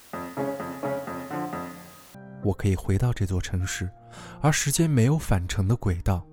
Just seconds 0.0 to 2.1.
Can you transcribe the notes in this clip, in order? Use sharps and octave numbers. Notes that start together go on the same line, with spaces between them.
F2
C#3 G#3 C#4
F2
C#3 G#3 C#4
F2
D3 F3
F2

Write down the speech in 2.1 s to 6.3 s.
我可以回到这座城市，而时间没有返程的轨道。